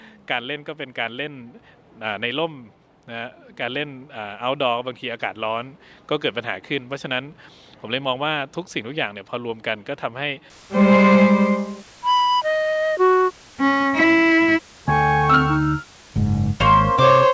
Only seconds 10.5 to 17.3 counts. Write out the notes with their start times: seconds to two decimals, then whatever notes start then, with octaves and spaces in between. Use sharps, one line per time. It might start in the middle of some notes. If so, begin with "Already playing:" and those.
10.73 G3 G#3 C5
12.04 B5
12.43 D#5
12.99 F#4
13.60 C#4
13.95 E4
14.88 D2 D3 G5 G#5 C#6
15.29 C4 E6 F6
15.49 D#4
16.16 F#1 G#2
16.60 G#1 A#3 C#4 C5
16.99 C3 C5 C#5 D6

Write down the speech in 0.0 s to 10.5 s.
การเล่นก็เป็นการเล่นในร่มนะการเล่นเอาท์ดอร์บางทีอากาศร้อนก็เกิดปัญหาขึ้น เพราะฉะนั้นผมเลยมองว่าทุกสิ่งทุกอย่างเนี่ยพอรวมกันก็ทำให้